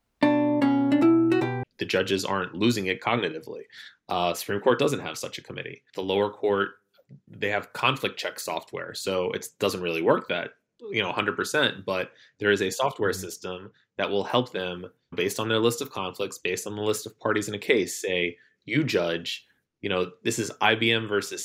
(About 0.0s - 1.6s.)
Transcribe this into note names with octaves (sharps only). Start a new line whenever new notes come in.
B2 D4
B2 C#4
D4
B2 E4
F#4
B2 G4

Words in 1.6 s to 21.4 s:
the judges aren't losing it cognitively. Uh, supreme court doesn't have such a committee. The lower court they have conflict check software. So it doesn't really work that you know 100% but there is a software mm-hmm. system that will help them based on their list of conflicts based on the list of parties in a case. Say you judge you know this is IBM versus